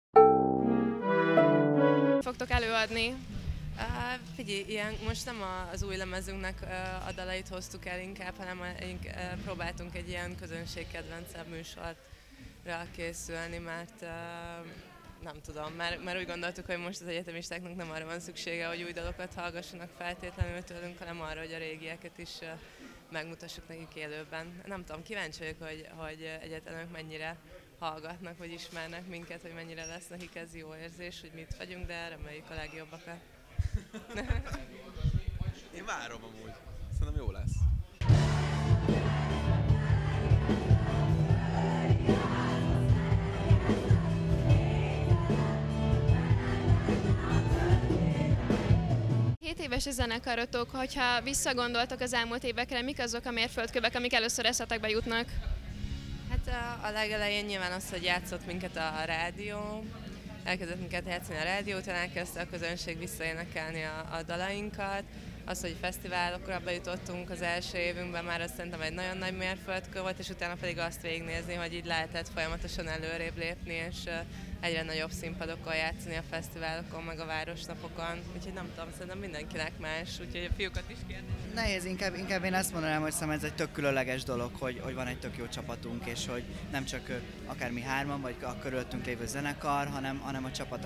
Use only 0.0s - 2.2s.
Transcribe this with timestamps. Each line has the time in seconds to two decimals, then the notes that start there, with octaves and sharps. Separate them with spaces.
0.16 C2 A4 G5
0.59 A#3 G#4
1.02 E3 G3 B4
1.37 D3 E5
1.75 C#4 B4